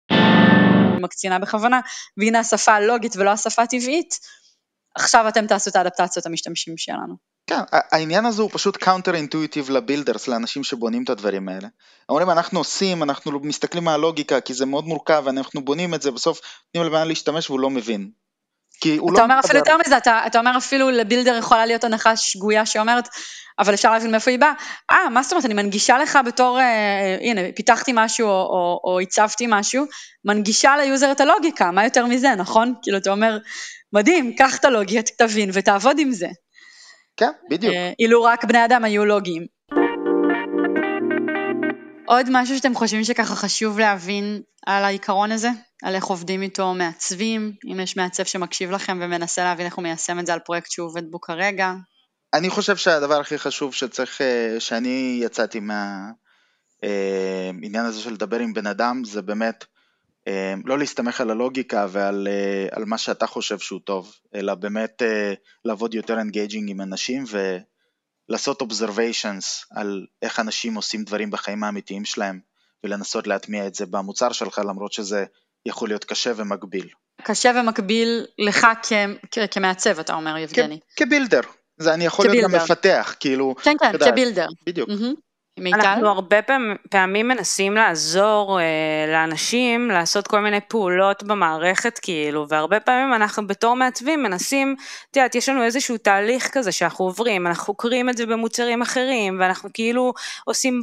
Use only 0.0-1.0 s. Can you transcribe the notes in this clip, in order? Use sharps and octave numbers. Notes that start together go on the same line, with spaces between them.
G2 B2 F3 A3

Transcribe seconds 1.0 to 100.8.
מקצינה בכוונה, והנה השפה הלוגית ולא השפה הטבעית, עכשיו אתם תעשו את האדפטציות של המשתמשים שלנו. כן, העניין הזה הוא פשוט counter intuitive ל builders, לאנשים שבונים את הדברים האלה. אומרים אנחנו עושים, אנחנו מסתכלים מה הלוגיקה, כי זה מאוד מורכב, ואנחנו בונים את זה, בסוף נותנים לבן להשתמש והוא לא מבין. כי הוא אתה לא... אתה אומר אפילו יותר מזה, אתה, אתה אומר אפילו ל builder יכולה להיות הנחה שגויה שאומרת, אבל אפשר להבין מאיפה היא באה. אה, מה זאת אומרת, אני מנגישה לך בתור, אה, הנה, פיתחתי משהו או, או, או הצבתי משהו, מנגישה ל user את הלוגיקה, מה יותר מזה, נכון? כאילו, אתה אומר, מדהים, קח את הלוגיקה, תבין ותעבוד עם זה. כן, בדיוק. אה, אילו רק בני אדם היו לוגיים. עוד משהו שאתם חושבים שככה חשוב להבין על העיקרון הזה? על איך עובדים איתו מעצבים, אם יש מעצב שמקשיב לכם ומנסה להבין איך הוא מיישם את זה על פרויקט שהוא עובד בו כרגע. אני חושב שהדבר הכי חשוב שצריך, אה, שאני יצאתי מהעניין אה, הזה של לדבר עם בן אדם, זה באמת אה, לא להסתמך על הלוגיקה ועל על מה שאתה חושב שהוא טוב, אלא באמת לעבוד יותר engaging עם אנשים ולעשות observations על איך אנשים עושים דברים בחיים האמיתיים שלהם ולנסות להטמיע את זה במוצר שלך למרות שזה יכול להיות קשה ומגביל. קשה ומגביל לך כ- כמעצב, אתה אומר, יבגני. כ builder. זה אני יכול כ builder. להיות גם מפתח, כאילו. כן, כן, כ builder. בדיוק. Mm-hmm. מיטל? אנחנו הרבה פעמים, מנסים לעזור אה, לאנשים לעשות כל מיני פעולות במערכת כאילו, והרבה פעמים אנחנו בתור מעצבים מנסים, את יודעת, יש לנו איזשהו תהליך כזה שאנחנו עוברים, אנחנו חוקרים את זה במוצרים אחרים, ואנחנו כאילו עושים